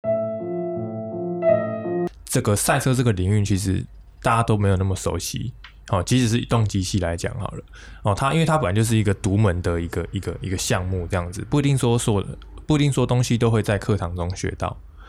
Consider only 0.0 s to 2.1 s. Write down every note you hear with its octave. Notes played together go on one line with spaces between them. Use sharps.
A2 E5
F3
A2
F3
E5
A2 D#5
F3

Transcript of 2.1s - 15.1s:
这个赛车这个领域，其实大家都没有那么熟悉。哦，即使是动机系来讲好了，哦，它因为它本来就是一个独门的一个一个一个项目，这样子不一定说所有的不一定说东西都会在课堂中学到。